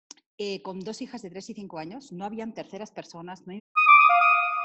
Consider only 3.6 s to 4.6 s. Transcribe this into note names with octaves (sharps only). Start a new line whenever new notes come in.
D#6
D6
D#6
F5
D#6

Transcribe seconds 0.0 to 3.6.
eh, con dos hijas de 3 y 5 años, no habían terceras personas,